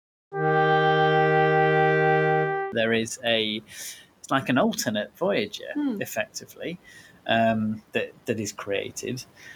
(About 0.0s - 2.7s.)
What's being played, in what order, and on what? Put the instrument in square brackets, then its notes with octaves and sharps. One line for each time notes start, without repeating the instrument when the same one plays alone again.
[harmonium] D#3 [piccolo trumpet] G4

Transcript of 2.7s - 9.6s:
there is a it's like an alternate Voyager, effectively, um, that that is created.